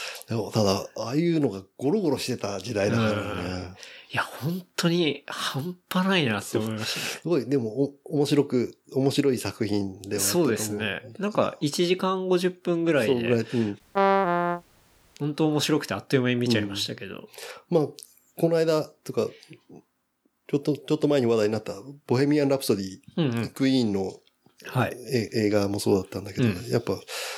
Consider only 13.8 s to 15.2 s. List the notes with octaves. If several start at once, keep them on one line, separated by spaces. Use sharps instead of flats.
G3
F3